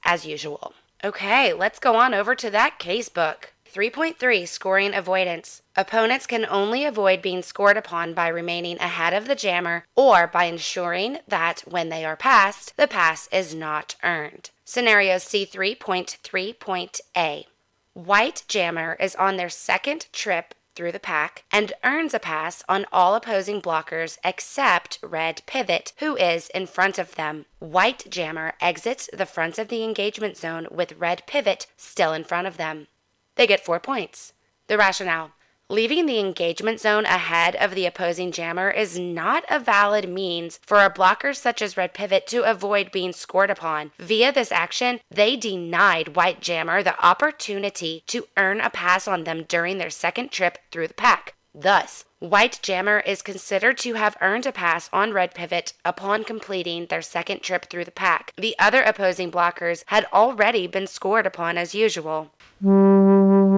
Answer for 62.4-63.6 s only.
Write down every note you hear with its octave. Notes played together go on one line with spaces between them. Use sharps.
G3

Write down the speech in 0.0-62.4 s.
as usual. Okay, let's go on over to that case book. 3.3 Scoring Avoidance. Opponents can only avoid being scored upon by remaining ahead of the jammer or by ensuring that when they are passed, the pass is not earned. Scenario C3.3.A. White jammer is on their second trip through the pack and earns a pass on all opposing blockers except Red Pivot, who is in front of them. White Jammer exits the front of the engagement zone with Red Pivot still in front of them. They get four points. The rationale Leaving the engagement zone ahead of the opposing jammer is not a valid means for a blocker such as Red Pivot to avoid being scored upon. Via this action, they denied White Jammer the opportunity to earn a pass on them during their second trip through the pack. Thus, White Jammer is considered to have earned a pass on Red Pivot upon completing their second trip through the pack. The other opposing blockers had already been scored upon as usual.